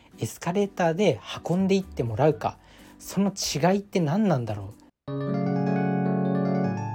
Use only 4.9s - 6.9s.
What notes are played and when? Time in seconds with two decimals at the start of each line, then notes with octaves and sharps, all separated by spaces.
5.08 C#3 D5
5.21 D5
5.27 F#3 A3
5.34 F5
5.46 C#3 F#5
5.56 G#5
5.66 F#3 A3 G#5
5.76 F#5
5.86 C#3
6.05 F#3 A3
6.25 C#3 C#5
6.35 D5
6.45 F#3 A3 F5
6.55 F#5
6.64 A2 G#5
6.77 A5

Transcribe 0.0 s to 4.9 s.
エスカレーターで運んでいってもらうかその違いって何なんだろう？